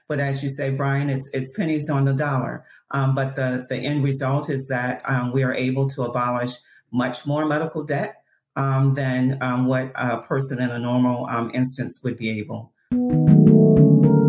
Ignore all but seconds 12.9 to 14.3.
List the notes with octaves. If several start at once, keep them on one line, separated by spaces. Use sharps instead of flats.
B3
D#3 D#4
D#3 F#3 G#3 A3
A3
D3 D#3 C#4
A#4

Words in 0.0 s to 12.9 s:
But as you say, Brian, it's it's pennies on the dollar. but the the end result is that we are able to abolish much more medical debt um, than um, what a person in a normal um, instance would be able